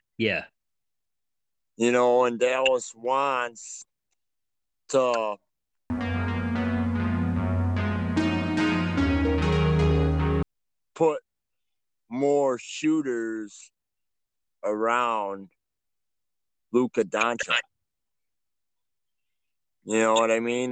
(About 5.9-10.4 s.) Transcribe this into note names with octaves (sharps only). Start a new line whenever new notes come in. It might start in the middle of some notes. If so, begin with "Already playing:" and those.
Already playing: F#2 B3
A#3
F3 G#3
A#3
F#2 B3
F3 G#3
F#2
F3 G#3
F#2 D#4
F3 G#3 D#4
D#2 C#4
A#4
D#3 F#3 G#4
A#4
D#2 G#4
D#3 F#3